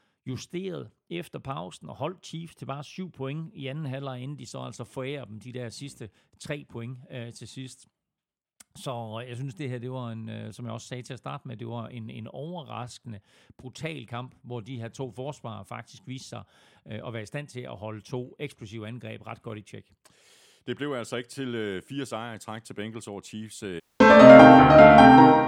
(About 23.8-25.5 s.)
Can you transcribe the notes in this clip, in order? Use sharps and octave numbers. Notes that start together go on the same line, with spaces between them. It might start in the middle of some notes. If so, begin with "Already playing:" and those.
A3 C5
D5
C3 D#5
F5
D#3 G5
D2
D#5
A3 F5
C3 G5
D#3 A#5